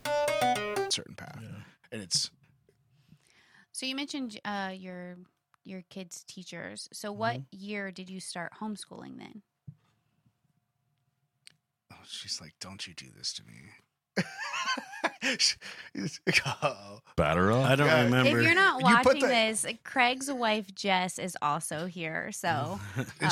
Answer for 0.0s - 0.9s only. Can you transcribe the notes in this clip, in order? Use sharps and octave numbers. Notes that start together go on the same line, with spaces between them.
D4
D#4
B3
G#3
G4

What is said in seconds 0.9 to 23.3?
certain path Yeah. and it's So you mentioned uh, your your kids' teachers. So what Mm-hmm. year did you start homeschooling then? oh, she's like don't you do this to me oh, Batter up. I don't Yeah. remember. If you're not You watching the- this, Craig's wife Jess is also here. So and